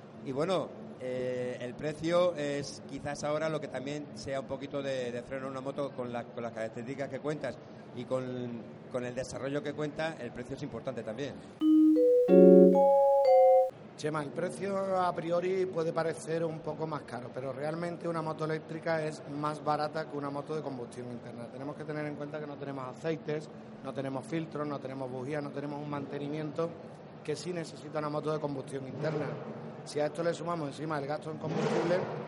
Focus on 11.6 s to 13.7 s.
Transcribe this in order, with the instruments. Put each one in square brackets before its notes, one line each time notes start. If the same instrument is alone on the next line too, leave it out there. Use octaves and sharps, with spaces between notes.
[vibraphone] D#4
B4
F#3 C#4 F4 F#4 G#4 C#5
C#5 G#5
C5 F#5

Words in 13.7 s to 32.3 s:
Chema, el precio a priori puede parecer un poco más caro, pero realmente una moto eléctrica es más barata que una moto de combustión interna. Tenemos que tener en cuenta que no tenemos aceites, no tenemos filtros, no tenemos bujías, no tenemos un mantenimiento que sí necesita una moto de combustión interna. Si a esto le sumamos encima el gasto en combustible,